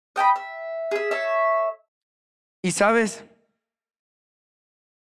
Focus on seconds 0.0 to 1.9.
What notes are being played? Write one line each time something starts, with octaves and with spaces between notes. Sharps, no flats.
D#5 G5 G#5 B5
E5
G#4 E5
A4 C#5 E5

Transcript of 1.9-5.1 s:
Y sabes,